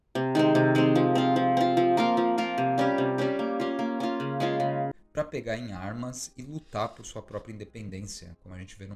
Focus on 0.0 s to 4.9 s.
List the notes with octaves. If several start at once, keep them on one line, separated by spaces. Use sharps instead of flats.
C3
D#3 G#3 C4
C3
D#3 G#3 C4
F3
C4 F4
F3
C4 F4
F3
A#3 F4 A#4
F3
A#3 F4 A#4
C3
G3 C#4 G4
C3
G3 C#4 G4
A#3
C#4 F4
A#3
C#4 F4
C#3
G#3 C#4 F4
C#3